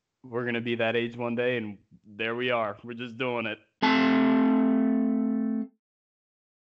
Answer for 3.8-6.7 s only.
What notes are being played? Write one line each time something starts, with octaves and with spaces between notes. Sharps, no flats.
A3 C4 A5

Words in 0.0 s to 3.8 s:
we're to be that age one day. And there we are. We're just doing it.